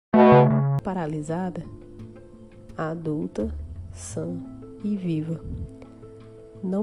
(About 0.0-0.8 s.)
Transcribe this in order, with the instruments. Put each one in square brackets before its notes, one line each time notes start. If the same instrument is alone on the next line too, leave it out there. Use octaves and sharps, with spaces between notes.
[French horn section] B2 [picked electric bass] A3
[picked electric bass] C#3
C#3